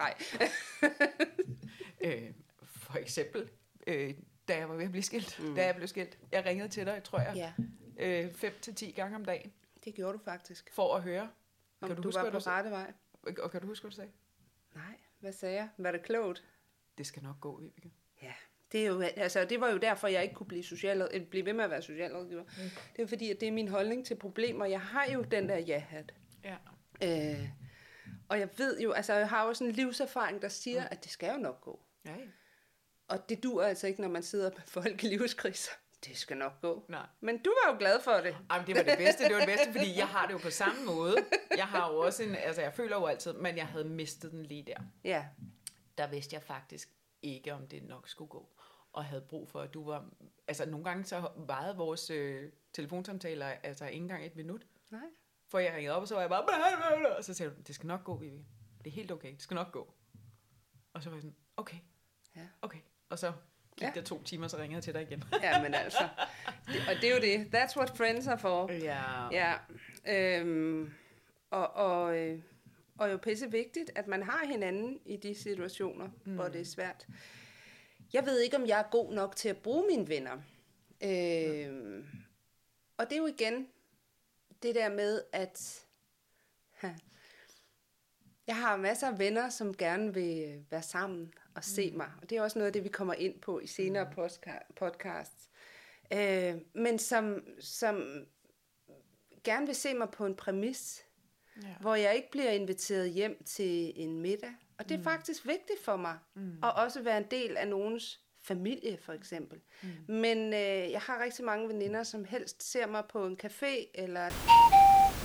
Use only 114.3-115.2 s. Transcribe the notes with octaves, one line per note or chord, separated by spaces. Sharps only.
A#5
G5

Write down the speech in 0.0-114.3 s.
Nej. Øh, for eksempel, øh, da jeg var ved at blive skilt. Mm. Da jeg blev skilt. Jeg ringede til dig, tror jeg, ja, øh, 5 til 10 gange om dagen, det gjorde du faktisk. for at høre. Om Kan du, du huske, var på rette vej. Og kan du huske, hvad du sagde? Nej, hvad sagde jeg? Var det klogt? Det skal nok gå, Vibeke. Ja. Det, er jo, altså, det var jo derfor, jeg ikke kunne blive, social, eller blive ved med at være socialrådgiver. Mm. Det er fordi, at det er min holdning til problemer. Jeg har jo den der ja-hat. Ja. Øh, og jeg ved jo, altså jeg har jo sådan en livserfaring, der siger, mm. at det skal jo nok gå. Ja, ja. Og det dur altså ikke, når man sidder med folk i livskriser. Det skal nok gå. Nej. Men du var jo glad for det. Jamen, det var det bedste, det var det bedste, fordi jeg har det jo på samme måde. Jeg har jo også en, altså jeg føler jo altid, men jeg havde mistet den lige der. Ja, Der vidste jeg faktisk ikke, om det nok skulle gå. Og havde brug for, at du var, altså nogle gange så varede vores øh, telefonsamtaler, altså ikke engang et minut. nej. For jeg ringede op, og så var jeg bare, og så sagde du, det skal nok gå, Vivi. Det er helt okay, det skal nok gå. Og så var jeg sådan, okay, Ja. okay. Og så gik Ja. ja. der to timer, så ringede jeg til dig igen. ja, men altså. Det, og det er jo det. That's what friends are for. Ja. Ja. Øhm, og, og, øh, og jo pisse vigtigt, at man har hinanden i de situationer, mm. hvor det er svært. Jeg ved ikke, om jeg er god nok til at bruge mine venner. Øhm, og det er jo igen det der med, at ha, jeg har masser af venner, som gerne vil være sammen og se mm. mig. Og det er også noget af det, vi kommer ind på i senere mm. podcasts. Øh, men som, som gerne vil se mig på en præmis, Ja. hvor jeg ikke bliver inviteret hjem til en middag. Og det er mm. faktisk vigtigt for mig, mm. at også være en del af nogens familie, for eksempel. Mm. Men øh, jeg har rigtig mange veninder, som helst ser mig på en café, eller